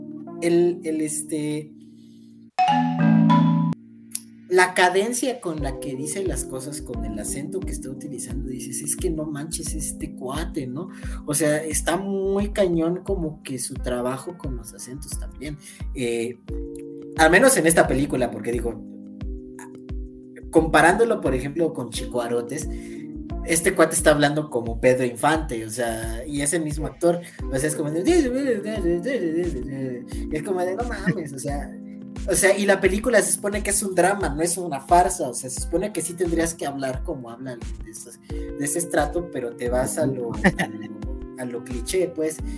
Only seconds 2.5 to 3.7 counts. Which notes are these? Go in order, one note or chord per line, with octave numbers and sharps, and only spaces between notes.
F#5
E3 B3 G#5
E3 A3 C#4
E3 B3 B5